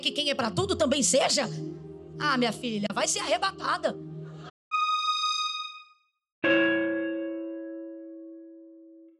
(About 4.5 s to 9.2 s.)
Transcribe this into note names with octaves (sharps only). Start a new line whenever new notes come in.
D#6
E4 C5 C#5